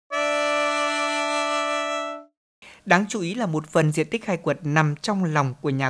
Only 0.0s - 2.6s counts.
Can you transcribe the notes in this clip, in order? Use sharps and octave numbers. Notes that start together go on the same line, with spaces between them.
D4 D5 E5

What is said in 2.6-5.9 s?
Đáng chú ý là một phần diện tích khai quật nằm trong lòng của nhà